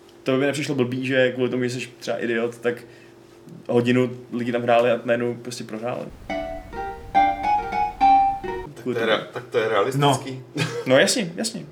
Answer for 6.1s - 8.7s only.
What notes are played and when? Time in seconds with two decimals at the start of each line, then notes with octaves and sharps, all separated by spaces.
6.29 D4 E5 F#5
6.73 G4 A#4
7.15 D4 F5 G5
7.43 F#5 G#5
7.58 G4 A#4
7.72 F#5 G#5
8.01 C#4 G5 A5
8.44 F#4 A#4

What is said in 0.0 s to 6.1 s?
to by mi nepřišlo blbý, že kvůli tomu, že jsi třeba idiot, tak hodinu lidi tam hráli a najednou prostě prohráli.